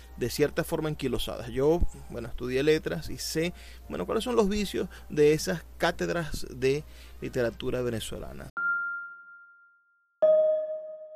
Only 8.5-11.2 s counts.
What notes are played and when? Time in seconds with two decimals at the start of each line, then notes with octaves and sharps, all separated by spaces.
8.57 F6
10.22 D#5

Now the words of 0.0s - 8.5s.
de cierta forma enquilosadas. Yo, bueno, estudié letras y sé, bueno, cuáles son los vicios de esas cátedras de literatura venezolana.